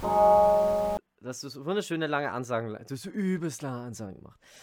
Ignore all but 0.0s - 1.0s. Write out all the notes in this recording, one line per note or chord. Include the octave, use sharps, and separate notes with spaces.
F#3 G#3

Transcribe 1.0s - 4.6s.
dass du so wunderschöne lange Ansagen, du hast so übelst lange Ansagen gemacht.